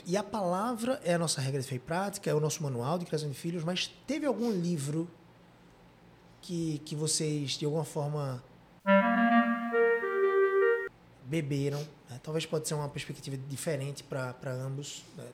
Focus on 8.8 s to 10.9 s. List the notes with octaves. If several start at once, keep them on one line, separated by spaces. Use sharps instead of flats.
G3
A#3
A#3
A#3
A#4
G4
G4
G4
A#4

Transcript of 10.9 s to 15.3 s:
beberam? Né? Talvez pode ser uma perspectiva diferente para ambos, né?